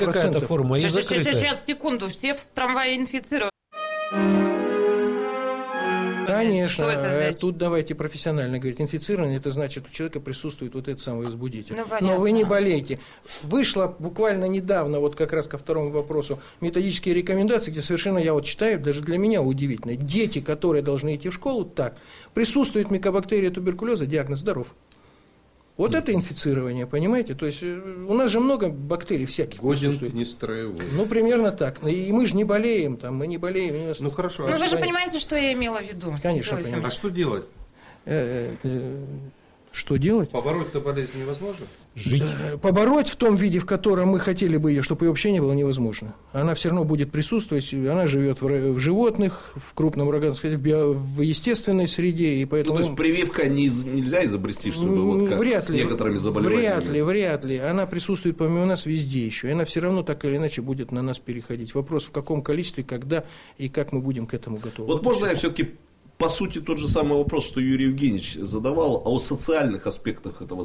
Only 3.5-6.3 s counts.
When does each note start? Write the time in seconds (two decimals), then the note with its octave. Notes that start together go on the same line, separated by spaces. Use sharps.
3.75 D#5
4.12 G3 D#4 F4
4.49 G#3 B3 G#4
5.16 C4
5.73 F#3 A#3 G#5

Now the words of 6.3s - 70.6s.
Конечно, Что это э, значит? тут давайте профессионально говорить. Инфицированный, это значит, у человека присутствует вот этот самый возбудитель. Ну, понятно. Но вы не болейте. Вышло буквально недавно, вот как раз ко второму вопросу, методические рекомендации, где совершенно, я вот читаю, даже для меня удивительно. Дети, которые должны идти в школу, так, присутствует микобактерия туберкулеза, диагноз здоров. Вот это инфицирование, понимаете? То есть э, у нас же много бактерий всяких присутствует. не строевой. Ну, примерно так. И мы же не болеем, там, мы не болеем. нас- Ну хорошо, Ну, а вы же понимаете, что я имела в виду. Конечно, понимаю. А что делать? Что делать? Побороть-то болезнь невозможно? Жить. Э, Побороть в том виде, в котором мы хотели бы ее, чтобы ее вообще не было, невозможно. Она все равно будет присутствовать, она живет в, животных, в крупном сказать, в, био- в естественной среде, и Ну, поэтому... то есть прививка не из- нельзя изобрести, чтобы вот как вряд с ли, некоторыми заболеваниями. Вряд ли, вряд ли. Она присутствует помимо нас везде еще. И она все равно так или иначе будет на нас переходить. Вопрос, в каком количестве, когда и как мы будем к этому готовы. Вот можно я все-таки по сути тот же самый вопрос, что Юрий Евгеньевич задавал, а о социальных аспектах этого